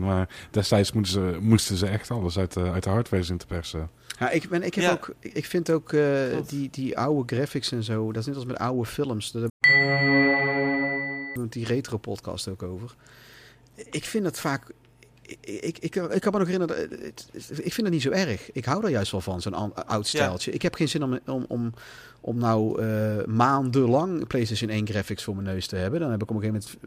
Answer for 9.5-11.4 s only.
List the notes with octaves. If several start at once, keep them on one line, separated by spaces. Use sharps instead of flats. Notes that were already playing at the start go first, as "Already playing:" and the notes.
C#3 B6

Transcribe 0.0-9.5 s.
Maar destijds moesten ze, moesten ze echt alles uit de, uit de hardware zien te persen. Ja, ik, ben, ik, heb Ja. ook, ik vind ook eh, die, die oude graphics en zo, dat is net als met oude films, daar hebben